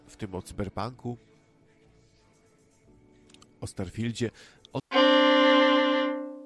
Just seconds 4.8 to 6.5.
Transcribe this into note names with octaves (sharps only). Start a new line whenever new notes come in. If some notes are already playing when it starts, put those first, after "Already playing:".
C4 D4